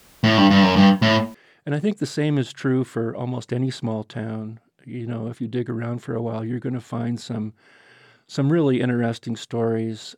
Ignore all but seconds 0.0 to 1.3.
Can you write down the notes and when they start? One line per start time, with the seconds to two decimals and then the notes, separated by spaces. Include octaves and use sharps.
0.24 A2
0.38 G2
0.50 G2
0.63 F#2
0.76 G2
1.02 A2